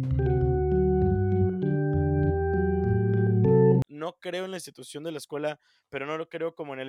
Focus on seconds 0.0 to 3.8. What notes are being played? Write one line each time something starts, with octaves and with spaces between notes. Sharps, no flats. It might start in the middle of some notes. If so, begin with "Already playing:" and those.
Already playing: C3
D2
G4
F#4
D2
F#3
G2
F#3
D3 G4
E2
E2
F#3
A2
F#3
C3 A4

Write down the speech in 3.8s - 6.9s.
no creo en la institución de la escuela, pero no lo creo como en el